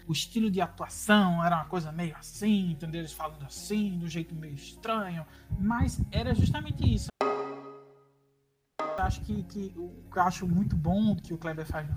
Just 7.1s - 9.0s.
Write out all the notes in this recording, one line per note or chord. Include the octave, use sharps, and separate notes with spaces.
C#3
D#3